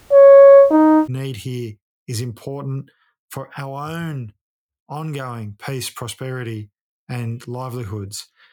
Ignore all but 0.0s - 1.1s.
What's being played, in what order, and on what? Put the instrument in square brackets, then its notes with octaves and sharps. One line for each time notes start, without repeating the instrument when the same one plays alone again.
[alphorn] C#5
D#4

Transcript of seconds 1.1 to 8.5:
need here is important for our own ongoing peace, prosperity, and livelihoods.